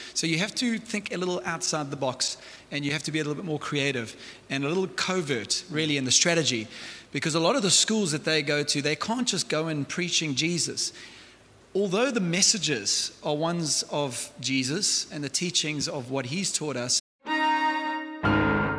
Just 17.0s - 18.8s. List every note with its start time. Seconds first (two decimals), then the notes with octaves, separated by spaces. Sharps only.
17.25 C#4 D#4 A#5
18.23 G#1 C#2 A3 D#4 F6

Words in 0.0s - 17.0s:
So you have to think a little outside the box and you have to be a little bit more creative and a little covert, really, in the strategy. Because a lot of the schools that they go to, they can't just go in preaching Jesus. Although the messages are ones of Jesus and the teachings of what he's taught us,